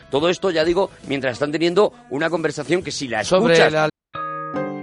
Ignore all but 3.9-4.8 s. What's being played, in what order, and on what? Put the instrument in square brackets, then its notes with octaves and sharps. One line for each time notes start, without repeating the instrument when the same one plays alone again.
[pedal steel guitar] D#3 C#5 D#6
[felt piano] D3 G3 C5